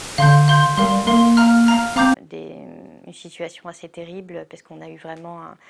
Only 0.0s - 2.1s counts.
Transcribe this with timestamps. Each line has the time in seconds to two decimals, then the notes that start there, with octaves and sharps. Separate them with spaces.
0.18 D3 F5 C6 G6
0.48 F5 C6 G6
0.77 G3 A#4 F5 C6
1.07 A#3 A#4 F5 C6
1.37 F5 A#5 F6
1.67 F5 A#5 F6
1.96 C4 F5 A#5 D6 G6